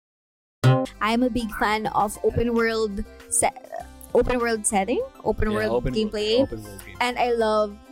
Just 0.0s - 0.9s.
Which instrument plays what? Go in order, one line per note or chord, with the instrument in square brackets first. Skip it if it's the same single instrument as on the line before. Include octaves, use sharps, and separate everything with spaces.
[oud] C3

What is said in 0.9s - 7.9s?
i'm a big fan of open world se- open world setting open Yeah, world open gameplay Open world and I love